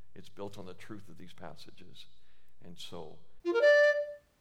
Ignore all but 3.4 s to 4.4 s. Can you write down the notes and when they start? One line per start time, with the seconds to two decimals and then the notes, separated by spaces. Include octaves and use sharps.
3.45 F4
3.53 A#4
3.61 D5